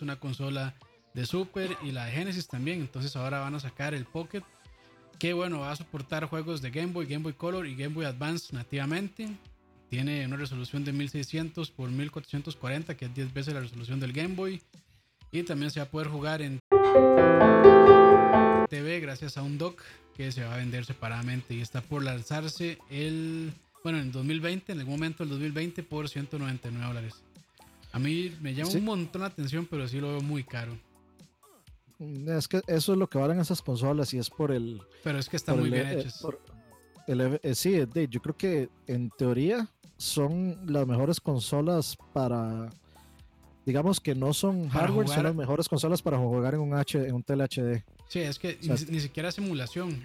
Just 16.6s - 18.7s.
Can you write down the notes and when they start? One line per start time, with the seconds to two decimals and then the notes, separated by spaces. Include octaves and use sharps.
16.72 G4
16.95 C4
17.17 E3
17.40 A3
17.64 G4
17.86 G4
18.10 G4
18.33 A3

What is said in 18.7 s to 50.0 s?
TV gracias a un dock que se va a vender separadamente. Y está por lanzarse el, bueno, en 2020, en el momento del 2020, por 199 dólares. A mí me llama un montón la atención, pero sí lo veo muy caro. Es que eso es lo que valen esas consolas y es por el. Pero es que están muy bien hechas. Eh, sí, yo creo que en teoría son las mejores consolas para. Digamos que no son hardware, son las mejores consolas para jugar en un H, en un tele HD. Sí, es que ni, siquiera simulación,